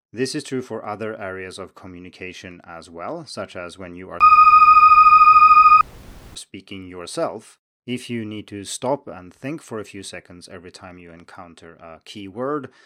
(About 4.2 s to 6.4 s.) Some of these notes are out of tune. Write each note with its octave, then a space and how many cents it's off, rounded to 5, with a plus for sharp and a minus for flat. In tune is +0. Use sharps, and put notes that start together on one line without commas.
D#6 -5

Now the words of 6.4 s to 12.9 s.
speaking yourself. If you need to stop and think for a few seconds every time you encounter a key word,